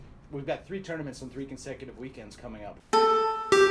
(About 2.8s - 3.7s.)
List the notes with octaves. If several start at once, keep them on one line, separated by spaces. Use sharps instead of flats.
A4
G4 G5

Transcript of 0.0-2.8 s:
we've got three tournaments on three consecutive weekends coming up.